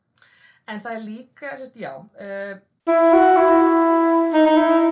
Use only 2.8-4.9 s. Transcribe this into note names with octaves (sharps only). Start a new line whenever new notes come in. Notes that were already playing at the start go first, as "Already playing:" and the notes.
E4
F#4
E4
D#4
D#4
E4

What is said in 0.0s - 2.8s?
En það er líka, sérst, já, uh,